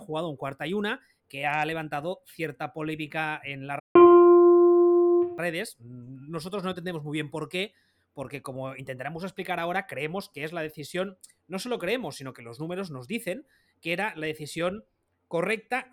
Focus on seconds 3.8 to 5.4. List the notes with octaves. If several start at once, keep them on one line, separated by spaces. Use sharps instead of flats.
F4